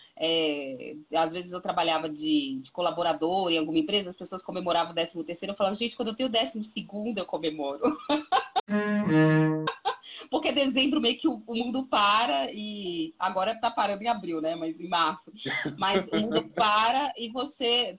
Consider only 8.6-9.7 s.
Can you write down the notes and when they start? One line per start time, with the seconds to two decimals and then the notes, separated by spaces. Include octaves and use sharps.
8.71 G#3
9.08 D#3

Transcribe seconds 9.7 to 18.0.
porque dezembro meio que o, o mundo para e agora está parando em abril, né? Mas em março. Mas o mundo para e você.